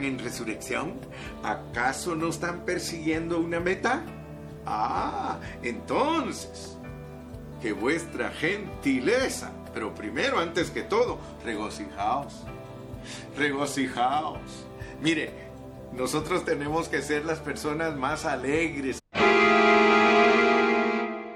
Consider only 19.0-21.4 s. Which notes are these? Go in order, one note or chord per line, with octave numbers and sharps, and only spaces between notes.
A3 A#3 E4 F4 G4 G#4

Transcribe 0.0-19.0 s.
en resurrección? ¿Acaso no están persiguiendo una meta? Ah, entonces, que vuestra gentileza, pero primero, antes que todo, regocijaos, regocijaos. Mire, nosotros tenemos que ser las personas más alegres